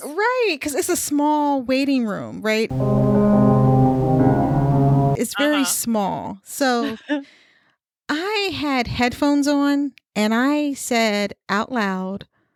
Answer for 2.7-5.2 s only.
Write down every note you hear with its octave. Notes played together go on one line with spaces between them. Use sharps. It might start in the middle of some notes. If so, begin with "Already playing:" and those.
Already playing: C3
G#3
G#3
G#3
C3
C3
C3
C3
D#3
C#2
C#3
C#3
C#3
C#3